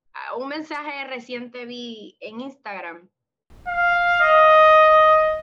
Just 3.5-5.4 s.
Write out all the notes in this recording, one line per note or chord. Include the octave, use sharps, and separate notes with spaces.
F5
D#5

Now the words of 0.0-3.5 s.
un mensaje reciente vi en Instagram.